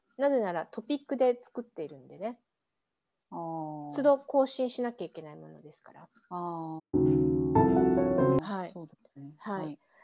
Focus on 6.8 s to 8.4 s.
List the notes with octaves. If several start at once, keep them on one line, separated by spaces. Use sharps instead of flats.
D#2 C#3 F#3
C2 C3 F3 A4 A5
F#4 F#5
C#5
C#3 F#3 C4 C5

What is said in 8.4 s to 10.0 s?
はいそうですね。はい